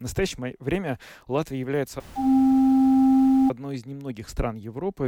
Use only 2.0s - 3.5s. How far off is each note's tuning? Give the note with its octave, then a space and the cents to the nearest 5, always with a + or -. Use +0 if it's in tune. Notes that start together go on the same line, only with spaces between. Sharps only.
C4 +20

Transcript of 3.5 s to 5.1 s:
одной из немногих стран Европы,